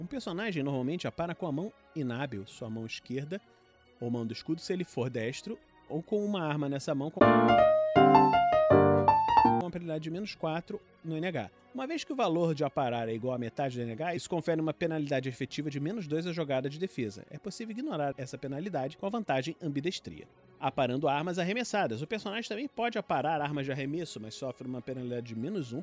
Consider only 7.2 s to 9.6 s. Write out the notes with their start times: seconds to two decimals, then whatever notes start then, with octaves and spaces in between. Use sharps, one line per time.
7.21 A#2 A3 D4 F4 D5
7.48 F5
7.58 D#5
7.96 D3 G3 C4 F5
8.15 A5
8.33 F5
8.52 D#5
8.70 G2 D3 G3 A#3 D4 D5
9.08 A5
9.28 A#5
9.37 A5
9.45 A#2 G5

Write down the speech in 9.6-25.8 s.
uma penalidade de menos 4 no NH. Uma vez que o valor de aparar é igual a metade do NH, isso confere uma penalidade efetiva de menos 2 à jogada de defesa. É possível ignorar essa penalidade com a vantagem ambidestria. Aparando armas arremessadas. O personagem também pode aparar armas de arremesso, mas sofre uma penalidade de menos 1